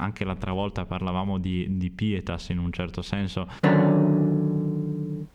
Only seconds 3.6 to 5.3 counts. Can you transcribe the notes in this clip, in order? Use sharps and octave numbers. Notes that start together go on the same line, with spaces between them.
D3 D#3 F#3 C#4 D4 B4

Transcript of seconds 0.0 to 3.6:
anche l'altra volta parlavamo di, di pietas in un certo senso